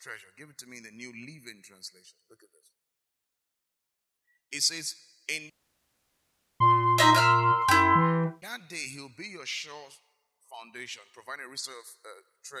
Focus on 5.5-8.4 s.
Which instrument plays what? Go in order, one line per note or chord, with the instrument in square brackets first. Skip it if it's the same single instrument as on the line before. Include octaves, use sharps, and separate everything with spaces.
[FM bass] A#2 [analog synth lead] C6
[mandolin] D#4 D#5 E5
A#4 E5 F6
[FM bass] F#2 [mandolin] E4 G4
[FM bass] E3